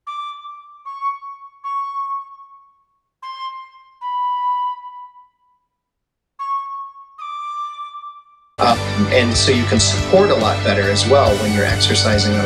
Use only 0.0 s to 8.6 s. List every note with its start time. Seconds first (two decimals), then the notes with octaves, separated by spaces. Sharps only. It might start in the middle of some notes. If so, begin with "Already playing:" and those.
0.06 D6
0.85 C#6
1.63 C#6
3.22 C6
4.01 B5
6.39 C#6
7.18 D#6
7.21 D6